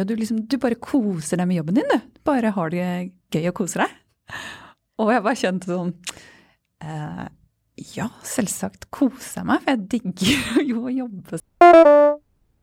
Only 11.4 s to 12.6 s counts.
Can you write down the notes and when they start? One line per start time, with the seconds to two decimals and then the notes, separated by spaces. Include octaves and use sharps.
11.61 F4
11.73 E4
11.85 D4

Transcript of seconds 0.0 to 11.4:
og du, liksom, du bare koser deg med jobben din, du. Bare har det gøy og koser deg. Og jeg bare kjente sånn eh, ja, selvsagt koser jeg meg, for jeg digger jo å jobbe